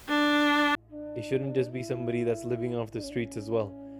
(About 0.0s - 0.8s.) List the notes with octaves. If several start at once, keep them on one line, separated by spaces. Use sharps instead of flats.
D4